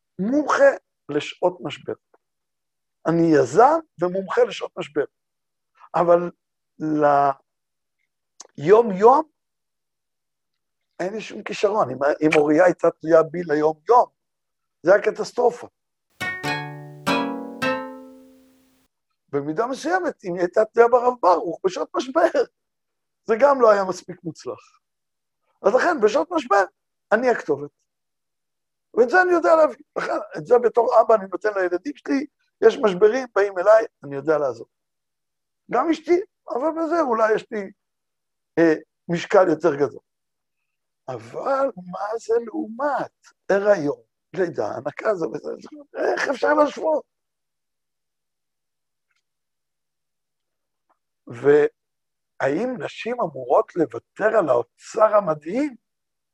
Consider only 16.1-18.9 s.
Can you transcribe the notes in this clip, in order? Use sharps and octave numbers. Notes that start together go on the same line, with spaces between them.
F#4 F#5
D3 F#4 F#5 G#5
G3 A#3 C#4 E4 B4 G#5
C4 A4 E5 A#5